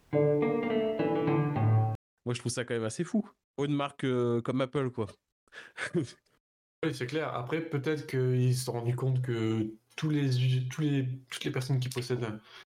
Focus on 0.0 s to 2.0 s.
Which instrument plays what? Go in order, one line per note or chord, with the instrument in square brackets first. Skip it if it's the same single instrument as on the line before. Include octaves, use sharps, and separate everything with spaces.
[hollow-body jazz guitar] D3 [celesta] D4 A4 D5
[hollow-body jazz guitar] A#3
A#3
A3
[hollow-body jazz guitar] E3 [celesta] D4 A4 D5
[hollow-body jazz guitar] E3
D3
A2